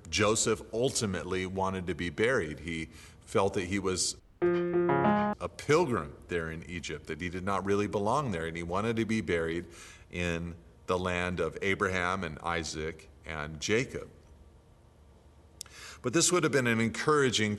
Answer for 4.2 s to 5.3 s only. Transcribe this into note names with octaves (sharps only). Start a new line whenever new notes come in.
F3
F3
C#3
G#3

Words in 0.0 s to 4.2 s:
Joseph ultimately wanted to be buried. He felt that he was